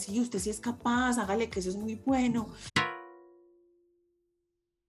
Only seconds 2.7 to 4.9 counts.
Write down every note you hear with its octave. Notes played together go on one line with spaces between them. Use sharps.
F4 A#4 B4 C#5 E5 F#5